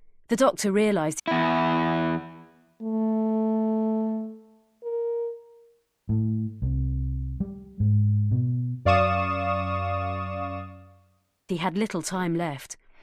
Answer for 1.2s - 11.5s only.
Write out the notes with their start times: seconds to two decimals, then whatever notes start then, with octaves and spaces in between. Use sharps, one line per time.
1.27 E2 E4
2.82 A3
4.83 A#4
6.09 A2
6.62 C2
7.40 G3
7.80 G#2
8.31 B2
8.85 F#2 D5 F5 C#6 D#6 E7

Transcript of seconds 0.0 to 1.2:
The doctor realized